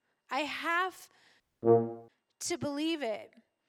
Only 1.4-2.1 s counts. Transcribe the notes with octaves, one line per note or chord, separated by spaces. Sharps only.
A#2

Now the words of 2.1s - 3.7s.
to believe it.